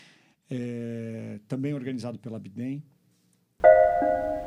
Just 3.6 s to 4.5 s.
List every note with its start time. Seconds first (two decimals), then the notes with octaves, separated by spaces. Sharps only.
3.64 C5 D#5 F5
4.02 D4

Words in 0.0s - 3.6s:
é, também organizado pela Bidem.